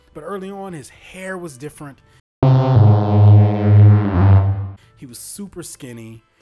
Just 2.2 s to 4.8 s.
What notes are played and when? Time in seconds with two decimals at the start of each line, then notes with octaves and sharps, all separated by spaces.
2.43 C3
2.76 G#2
4.04 G2
4.14 F2
4.21 G2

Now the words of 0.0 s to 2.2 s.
But early on, his hair was different.